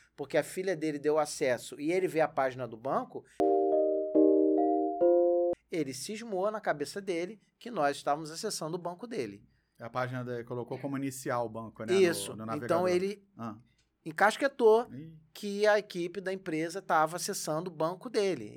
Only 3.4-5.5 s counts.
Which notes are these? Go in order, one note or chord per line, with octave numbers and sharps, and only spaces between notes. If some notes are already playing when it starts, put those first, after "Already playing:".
Already playing: D#4 G4 A#4 D5 F5
D#5
D#4 G4 A#4 D5 D#5
F5
F4 C5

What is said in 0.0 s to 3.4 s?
porque a filha dele deu acesso e ele vê a página do banco,